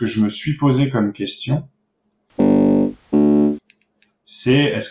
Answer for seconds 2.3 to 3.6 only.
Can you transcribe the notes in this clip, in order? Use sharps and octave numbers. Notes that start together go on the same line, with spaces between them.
G1
D2